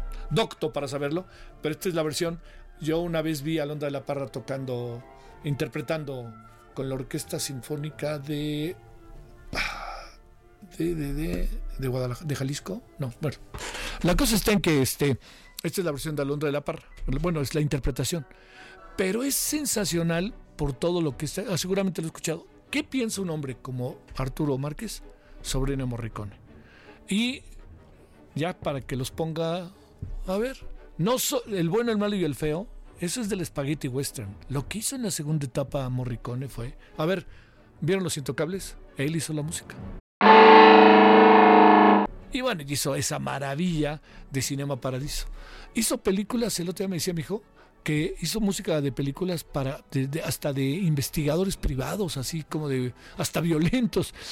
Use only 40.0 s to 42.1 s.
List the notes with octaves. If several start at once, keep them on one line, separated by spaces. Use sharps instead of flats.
G#2 A4